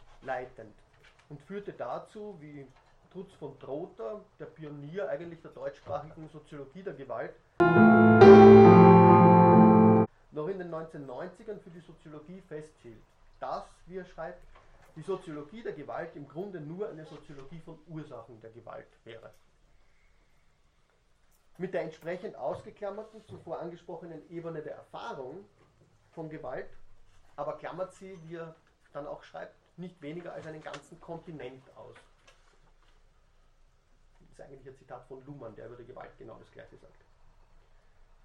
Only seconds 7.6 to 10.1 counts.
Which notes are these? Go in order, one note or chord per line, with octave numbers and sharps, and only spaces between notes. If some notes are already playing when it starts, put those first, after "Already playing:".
Already playing: E3 F4
A2
A2 G4
F3
F3
A2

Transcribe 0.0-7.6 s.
leitend und führte dazu, wie Trutz von Trotha, der Pionier eigentlich der deutschsprachigen Soziologie der Gewalt,